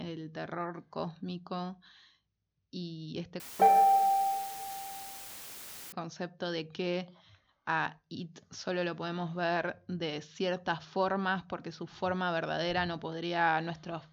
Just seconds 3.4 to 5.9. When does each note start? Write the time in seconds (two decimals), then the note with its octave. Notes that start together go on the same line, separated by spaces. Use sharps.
3.59 A4 G5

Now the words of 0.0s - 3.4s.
el terror cósmico y este